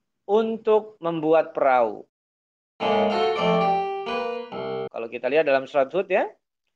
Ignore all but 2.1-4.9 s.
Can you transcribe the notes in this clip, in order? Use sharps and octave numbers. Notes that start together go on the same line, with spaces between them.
A2 C#3 G#3 A#3
F4 F#4 A4 C5 F5
F2 A3 C5 D5 D6
G4
A#3 B4
C2